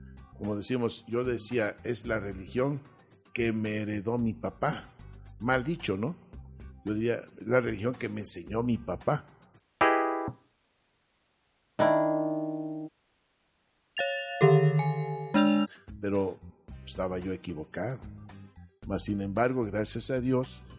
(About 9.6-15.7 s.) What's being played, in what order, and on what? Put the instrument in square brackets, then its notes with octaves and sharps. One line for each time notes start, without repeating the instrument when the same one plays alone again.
[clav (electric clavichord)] E4 G4 G#4 B4 D#5
[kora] D#3 D4 E4
[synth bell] C#5 F5 A6 F7
D3 D#3 G4 A4
G#5
G#3 D4 D5 E6 F7